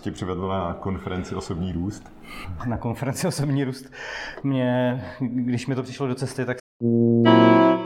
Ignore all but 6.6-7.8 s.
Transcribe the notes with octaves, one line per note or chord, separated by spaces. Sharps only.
A#2
F#3 C4 E4